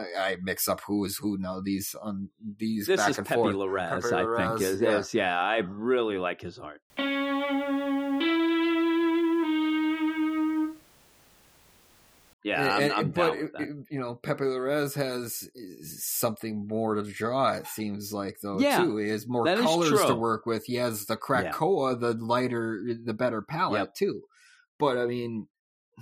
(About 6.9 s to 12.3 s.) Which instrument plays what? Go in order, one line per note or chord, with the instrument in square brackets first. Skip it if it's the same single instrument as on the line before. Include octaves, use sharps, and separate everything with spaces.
[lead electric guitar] C#4
E4
D#4